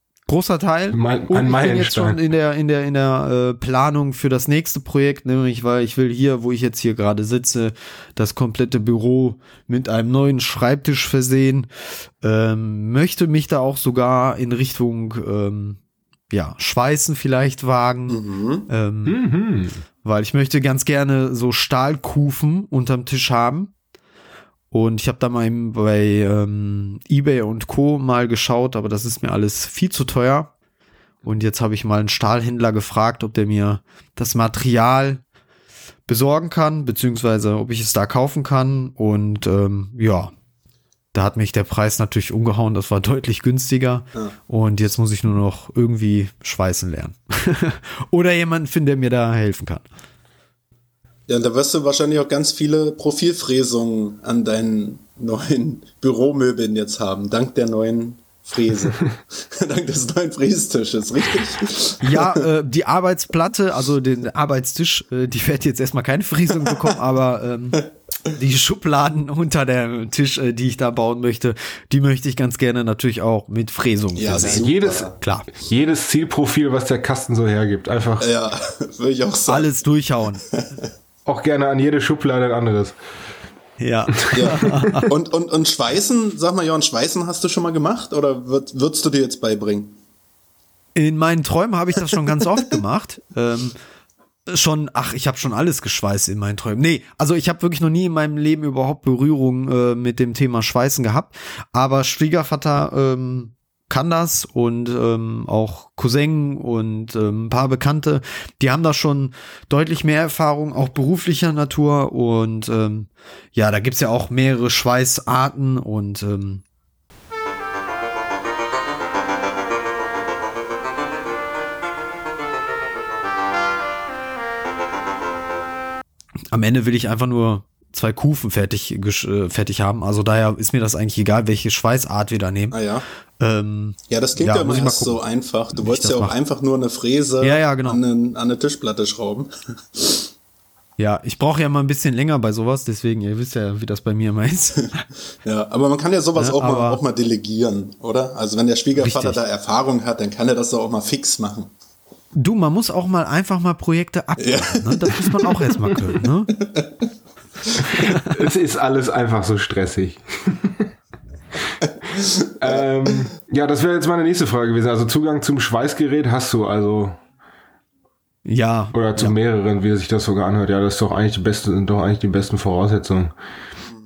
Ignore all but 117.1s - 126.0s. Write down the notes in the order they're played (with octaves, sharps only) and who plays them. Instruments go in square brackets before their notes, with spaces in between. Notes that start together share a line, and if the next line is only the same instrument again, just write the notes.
[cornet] A4
[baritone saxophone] G2
[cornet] G4
[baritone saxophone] G2
[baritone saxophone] A2 [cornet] F4
[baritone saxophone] A#2
A2
G2
[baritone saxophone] A#2 [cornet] D#4
[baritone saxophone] A#2
C3
D3
[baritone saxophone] F2 [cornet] C4
[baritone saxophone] G2
G2
G2
[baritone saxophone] G2 [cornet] A#3
[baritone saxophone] A#2
A#2
A2
G2
F2
A2
A#2
[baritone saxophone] A#2 [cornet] C4
[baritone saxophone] C3
D3
D#3
[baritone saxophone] A#2 [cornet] D4
[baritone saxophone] D#3
[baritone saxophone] F3 [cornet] F4
[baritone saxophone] D#3
F3
D#3
[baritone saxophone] D3 [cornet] A4
[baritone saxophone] C3
[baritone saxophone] C3 [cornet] A#4
[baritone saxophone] C3
[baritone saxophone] A#2 [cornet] A4
[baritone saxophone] A2
[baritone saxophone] G2 [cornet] G4
[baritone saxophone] G2
[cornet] F4
D4
C4
A#3
[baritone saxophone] F2 [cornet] C4
[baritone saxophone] F2
G2
G2
[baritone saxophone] F2 [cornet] C4
[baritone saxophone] F2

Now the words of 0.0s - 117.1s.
großer Teil. Mein- und ein ich bin jetzt schon in der in der in der äh, Planung für das nächste Projekt, nämlich weil ich will hier, wo ich jetzt hier gerade sitze, das komplette Büro mit einem neuen Schreibtisch versehen. Ähm, möchte mich da auch sogar in Richtung ähm, ja Schweißen vielleicht wagen. Mhm. Ähm, Mhm. weil ich möchte ganz gerne so Stahlkufen unterm Tisch haben. Und ich habe da mal eben bei ähm, eBay und Co. mal geschaut, aber das ist mir alles viel zu teuer. Und jetzt habe ich mal einen Stahlhändler gefragt, ob der mir das Material besorgen kann, beziehungsweise ob ich es da kaufen kann. Und ähm, ja, da hat mich der Preis natürlich umgehauen. Das war deutlich günstiger. Ja. Und jetzt muss ich nur noch irgendwie schweißen lernen. Oder jemanden finden, der mir da helfen kann. Ja, und da wirst du wahrscheinlich auch ganz viele Profilfräsungen an deinen neuen Büromöbeln jetzt haben, dank der neuen Fräse. dank des neuen Frästisches, richtig? Ja, äh, die Arbeitsplatte, also den Arbeitstisch, äh, die wird jetzt erstmal keine Fräsung bekommen, aber ähm, die Schubladen unter dem Tisch, äh, die ich da bauen möchte, die möchte ich ganz gerne natürlich auch mit Fräsung Ja, versehen. super. Jedes, Klar, jedes Zielprofil, was der Kasten so hergibt. Einfach Ja, würde ich auch sagen. alles durchhauen. Auch gerne an jede Schublade ein anderes. Ja. Ja. Und, und, und Schweißen, sag mal, Johann, Schweißen hast du schon mal gemacht oder würd, würdest du dir jetzt beibringen? In meinen Träumen habe ich das schon ganz oft gemacht. Ähm, schon, ach, ich habe schon alles geschweißt in meinen Träumen. Nee, also ich habe wirklich noch nie in meinem Leben überhaupt Berührung äh, mit dem Thema Schweißen gehabt. Aber Schwiegervater ähm, kann das und ähm, auch Cousin und ähm, ein paar Bekannte, die haben da schon deutlich mehr Erfahrung, auch beruflicher Natur. Und ähm, ja, da gibt's ja auch mehrere Schweißarten und ähm,